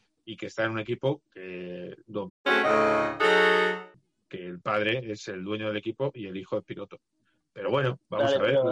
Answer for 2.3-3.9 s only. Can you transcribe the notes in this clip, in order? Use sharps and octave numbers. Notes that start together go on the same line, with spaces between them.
A3 C4 C#4 F#4 G#4
D2 A2 C#3 D#5
F#3 D#4 F#4 G#4 A4